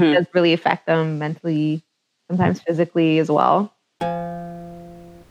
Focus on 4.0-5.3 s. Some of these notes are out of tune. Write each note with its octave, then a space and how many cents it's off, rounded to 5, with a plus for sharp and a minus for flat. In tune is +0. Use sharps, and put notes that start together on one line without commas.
F3 -25 G#5 +0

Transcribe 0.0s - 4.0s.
it does really affect them mentally, sometimes physically as well.